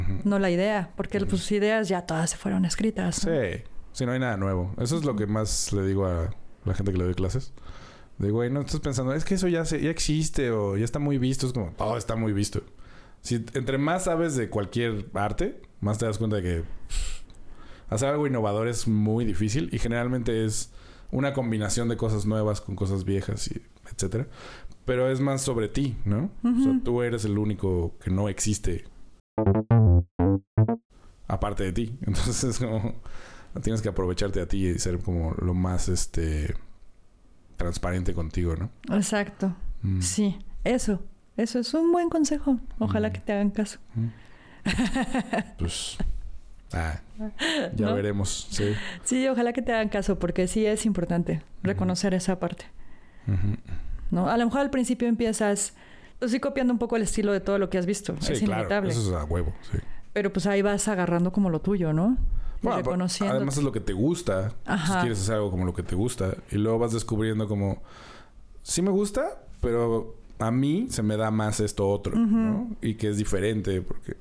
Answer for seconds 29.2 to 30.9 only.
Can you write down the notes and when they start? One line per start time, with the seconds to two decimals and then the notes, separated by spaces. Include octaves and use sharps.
29.38 A2
29.46 G2
29.55 A2
29.71 A#2
29.79 A2
29.87 F2
30.19 F2
30.26 G2
30.58 A2
30.68 A#2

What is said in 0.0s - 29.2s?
no la idea, porque pues, sus ideas ya todas se fueron escritas. ¿no? Sí, sí, no hay nada nuevo. Eso es lo que más le digo a la gente que le doy clases. De güey, no estás pensando, es que eso ya, se, ya existe o ya está muy visto. Es como, todo está muy visto. Si entre más sabes de cualquier arte, más te das cuenta de que hacer algo innovador es muy difícil y generalmente es una combinación de cosas nuevas con cosas viejas y etcétera. Pero es más sobre ti, ¿no? O sea, tú eres el único que no existe